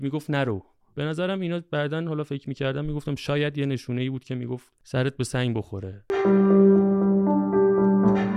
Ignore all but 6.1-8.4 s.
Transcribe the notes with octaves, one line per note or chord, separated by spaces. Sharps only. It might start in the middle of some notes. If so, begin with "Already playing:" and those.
Already playing: G4
G3
G3
G3
G3
D4
G4
G3
A2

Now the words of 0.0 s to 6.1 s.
می‌گفت نرو. به نظرم اینا بعدا حالا فکر می‌کردم می‌گفتم شاید یه نشونه ای بود که می‌گفت سرت به سنگ بخوره.